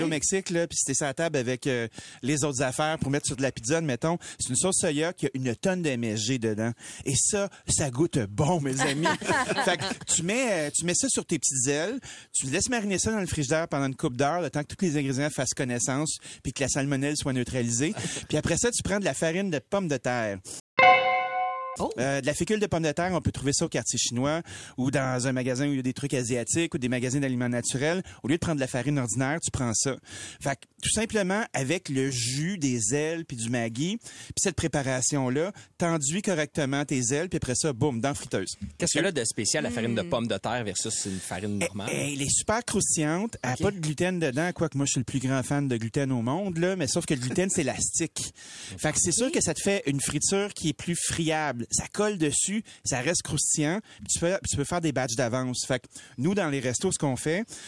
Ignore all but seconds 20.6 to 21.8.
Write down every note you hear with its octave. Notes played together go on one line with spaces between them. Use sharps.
C5 F#5